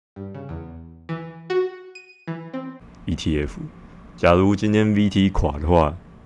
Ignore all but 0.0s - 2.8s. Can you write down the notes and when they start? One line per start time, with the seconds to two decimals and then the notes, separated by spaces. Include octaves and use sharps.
0.16 G2
0.34 C#3
0.49 E2
1.09 E3
1.50 F#4
1.95 D#7
2.28 E3
2.54 C4